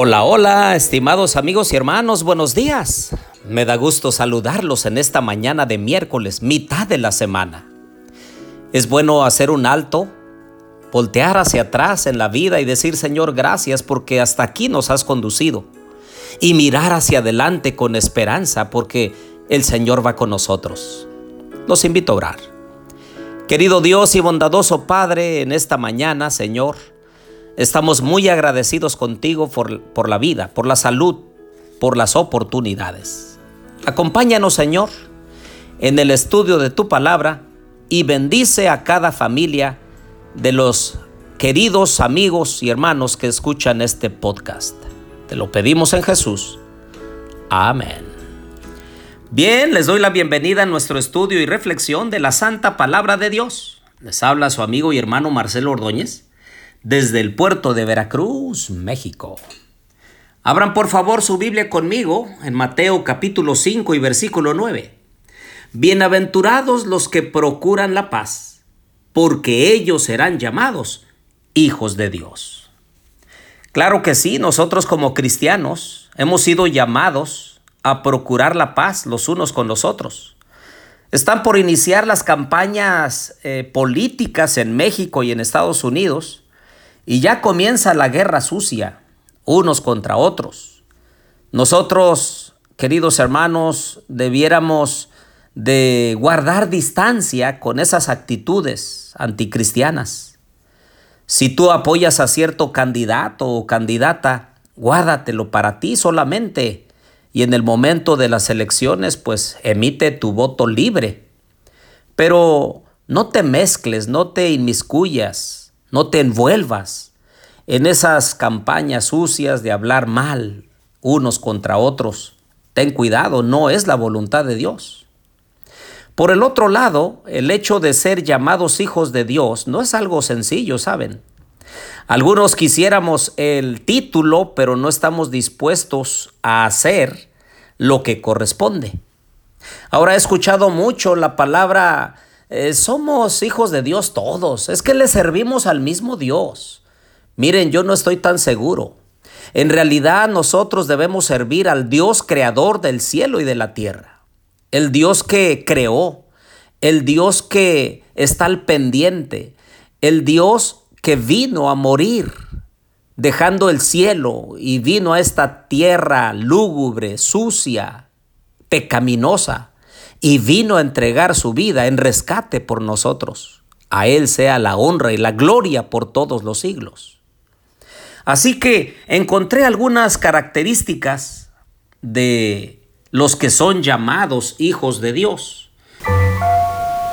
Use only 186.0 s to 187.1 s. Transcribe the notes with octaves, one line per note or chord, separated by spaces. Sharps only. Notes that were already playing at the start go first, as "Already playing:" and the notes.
F#2 B4 A5 D6 B6
F5 C#6